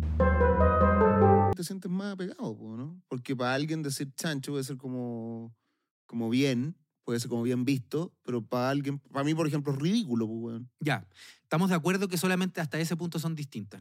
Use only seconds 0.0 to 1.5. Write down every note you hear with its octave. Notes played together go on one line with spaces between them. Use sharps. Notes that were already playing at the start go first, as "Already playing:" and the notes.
Already playing: D#2
F#3 C5
B4
E2
D#5
G3 C5
A4
G2
G4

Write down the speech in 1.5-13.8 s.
te sientes más apegado, ¿no? Porque para alguien decir chancho puede ser como, como bien, puede ser como bien visto, pero para alguien, para mí, por ejemplo, es ridículo. Pues, Ya, estamos de acuerdo que solamente hasta ese punto son distintas,